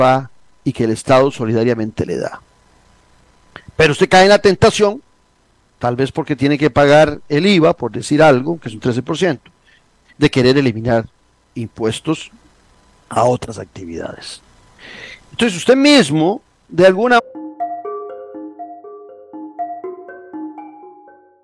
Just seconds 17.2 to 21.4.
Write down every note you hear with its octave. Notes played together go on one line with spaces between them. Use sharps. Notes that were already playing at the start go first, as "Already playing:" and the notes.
Already playing: C5
D#4
F5
G#4
C5
D#4
F5
G#4
C5
D#4
F5
F#4
C#5
D#4
G#5
F#4
C#5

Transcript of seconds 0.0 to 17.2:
va y que el Estado solidariamente le da. Pero usted cae en la tentación, tal vez porque tiene que pagar el IVA, por decir algo, que es un 13%, de querer eliminar impuestos a otras actividades. Entonces usted mismo, de alguna